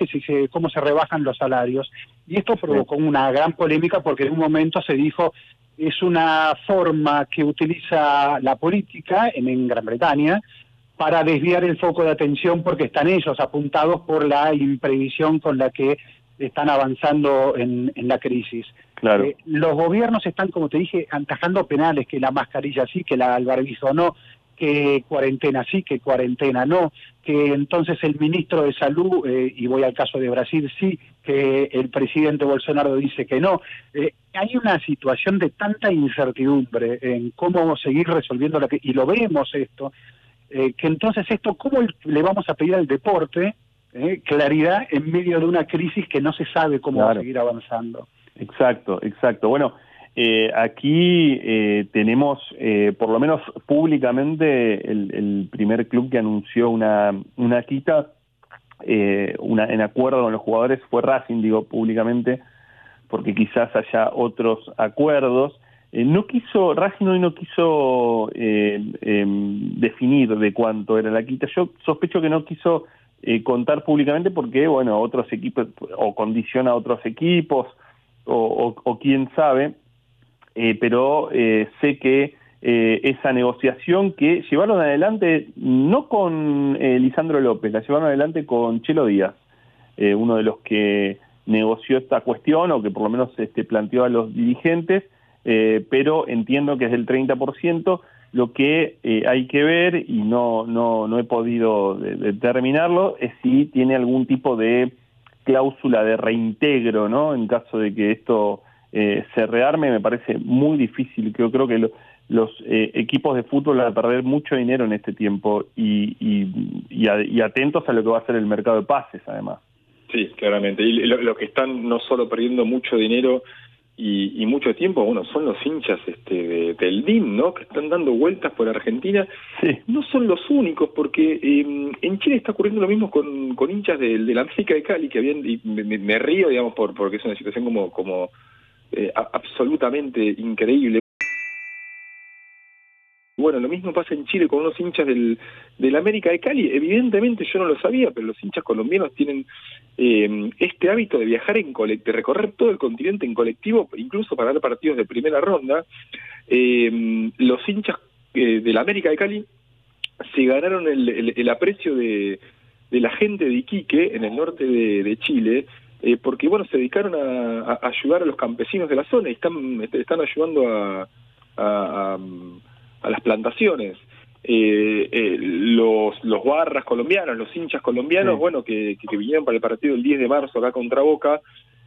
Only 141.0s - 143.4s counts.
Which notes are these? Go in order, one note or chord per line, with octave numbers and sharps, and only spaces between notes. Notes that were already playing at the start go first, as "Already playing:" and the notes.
B6 D7 E7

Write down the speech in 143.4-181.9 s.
Bueno, lo mismo pasa en Chile con unos hinchas del, del América de Cali. Evidentemente yo no lo sabía, pero los hinchas colombianos tienen eh, este hábito de viajar en colectivo, recorrer todo el continente en colectivo, incluso para ver partidos de primera ronda. Eh, los hinchas eh, del América de Cali se ganaron el, el- el aprecio de, la gente de Iquique, en el norte de Chile, eh, porque bueno, se dedicaron a, a ayudar a los campesinos de la zona y están, este, están ayudando a, a, a- a las plantaciones. Eh, eh, los, los barras colombianos, los hinchas colombianos, Sí. bueno, que, que, que vinieron para el partido el 10 de marzo acá contra Boca,